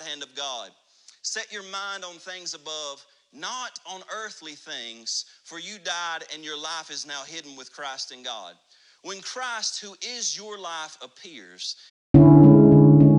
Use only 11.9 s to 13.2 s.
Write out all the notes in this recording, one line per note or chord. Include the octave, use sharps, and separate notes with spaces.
D3 C#4 E4
G#3 C#4
D3
G#3 C#4